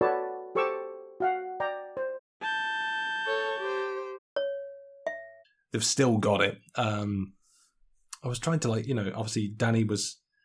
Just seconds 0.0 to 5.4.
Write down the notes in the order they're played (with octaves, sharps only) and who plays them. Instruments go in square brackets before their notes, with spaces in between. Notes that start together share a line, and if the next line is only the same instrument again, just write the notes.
[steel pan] F#4 A4 B4 C#5 D5 A5
G4 A4 C5 C#6 D6 E6
F#4 F5 F#5
D5 G5 A#5
C5
[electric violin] A5 G6
[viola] A4 C#5
G4 C5
[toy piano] C#5
E5